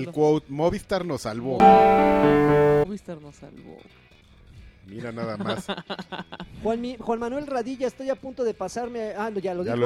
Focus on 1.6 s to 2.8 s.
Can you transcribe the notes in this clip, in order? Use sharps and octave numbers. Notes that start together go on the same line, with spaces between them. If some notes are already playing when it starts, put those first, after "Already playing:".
Already playing: G3 A3 E4 E5 G5
G3
D4
D3
D3